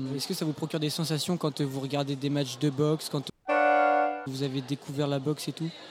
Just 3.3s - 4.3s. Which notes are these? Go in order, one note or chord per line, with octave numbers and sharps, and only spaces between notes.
D4 B4 C#5 F5 F#5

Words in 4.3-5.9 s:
vous avez découvert la boxe et tout?